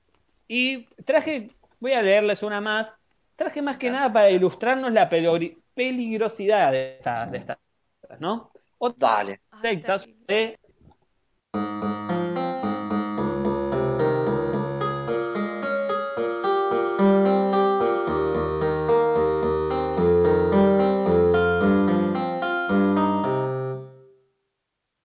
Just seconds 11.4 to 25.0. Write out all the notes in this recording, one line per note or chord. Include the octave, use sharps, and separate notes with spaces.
G#2
G#2
F3
C4
G#2
G#2
C#2
C#2
C3
D#3
C#2
C#2
G#4
A#2
G#3
C#4
G#4
A#2
G4
A#2
G3
C4
G4
A#2
D#2
D#2
D#3
A#3
D#2
D#2
C4
F2
D#3
G3
C4
F2
F4
G2
F3
C4
F4
G2
D#4
C3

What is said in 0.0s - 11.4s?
Y traje, voy a leerles una más. Traje más que Claro. nada para ilustrarnos la peligrosidad de estas, de estas ¿no? Otras Dale. Ay, sectas de